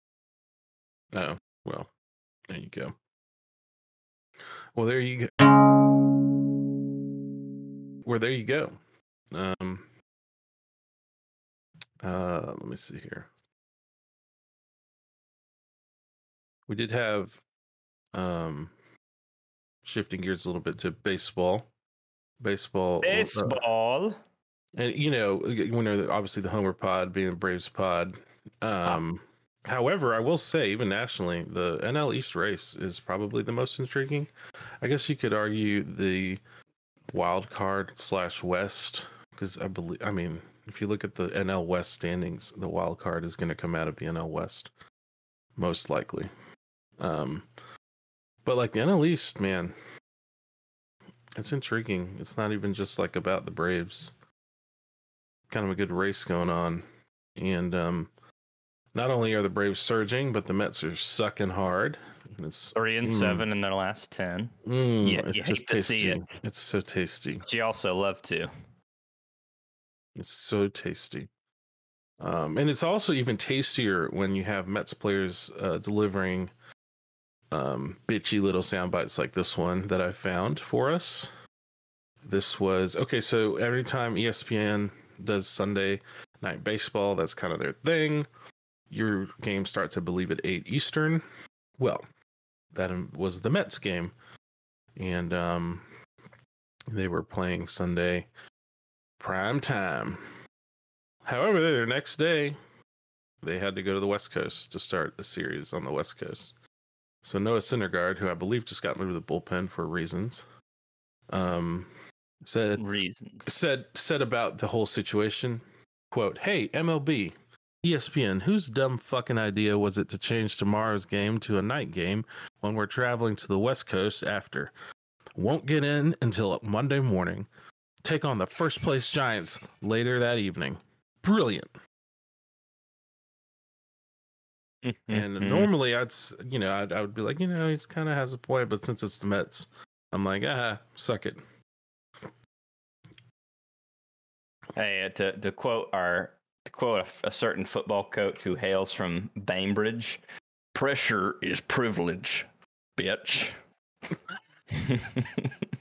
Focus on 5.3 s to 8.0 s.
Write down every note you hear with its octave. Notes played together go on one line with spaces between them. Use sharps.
C#3 G#3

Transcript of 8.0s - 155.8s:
Well, there you go. Um. Uh, let me see here. We did have, um, shifting gears a little bit to baseball. Baseball. uh, Baseball. and you know, when they're obviously the Homer Pod being the Braves Pod. Um, however, I will say, even nationally, the NL East race is probably the most intriguing. I guess you could argue the wild card slash West because I believe. I mean, if you look at the NL West standings, the wild card is going to come out of the NL West, most likely. Um, but like the NL East, man, it's intriguing. It's not even just like about the Braves. Kind of a good race going on, and um, not only are the Braves surging, but the Mets are sucking hard. And it's Three and Mm. seven in their last ten. mm, Yeah, it's you just hate to see tasty. it. It's so tasty. But you also love to. It's so tasty. Um, and it's also even tastier when you have Mets players uh, delivering um, bitchy little sound bites like this one that I found for us. This was okay. So every time ESPN does Sunday night baseball, that's kind of their thing. Your game starts, I believe, at 8 Eastern. Well, that was the Mets game. And um, they were playing Sunday prime time. However, the next day, they had to go to the West Coast to start a series on the West Coast. So Noah Syndergaard, who I believe just got moved to the bullpen for reasons, um, said Reasons. said said about the whole situation. Quote: Hey MLB, ESPN, whose dumb fucking idea was it to change tomorrow's game to a night game when we're traveling to the West Coast after? Won't get in until Monday morning. Take on the first place Giants later that evening. Brilliant. And normally I'd, you know, I'd, I would be like, you know, he's kind of has a point, but since it's the Mets, I'm like, ah, suck it. Hey, uh, to to quote our to quote a, a certain football coach who hails from Bainbridge, pressure is privilege, bitch.